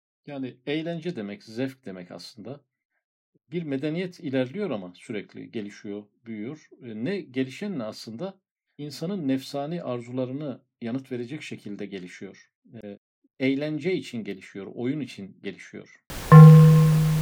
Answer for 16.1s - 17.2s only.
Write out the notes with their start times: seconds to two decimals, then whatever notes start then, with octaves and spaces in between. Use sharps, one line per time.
16.32 D#3